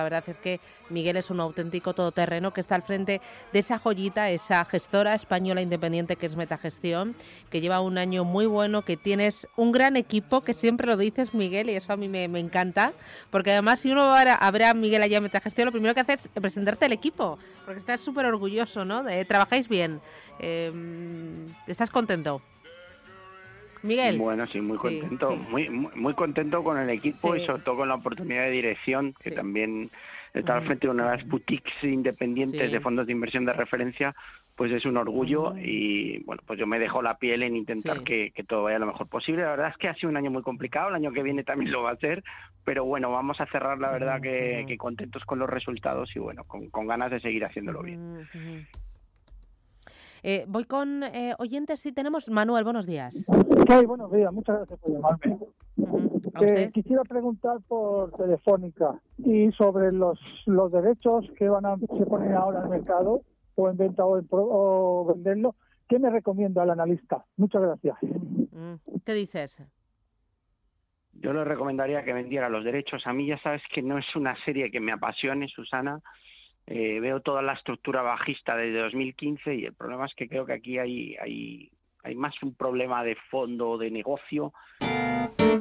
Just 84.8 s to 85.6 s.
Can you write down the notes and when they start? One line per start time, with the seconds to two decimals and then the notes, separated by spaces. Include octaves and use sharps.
84.81 D2 B2 B3 A#4 F5
85.39 A3 A#3 D4 A4 A#4